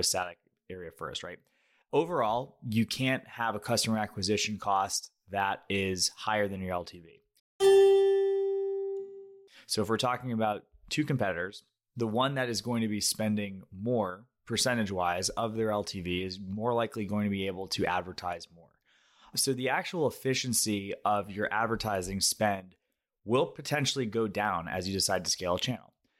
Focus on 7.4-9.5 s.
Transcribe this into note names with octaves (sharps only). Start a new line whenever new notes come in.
G4 A5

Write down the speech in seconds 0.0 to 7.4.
a static area first, right? Overall, you can't have a customer acquisition cost that is higher than your LTV.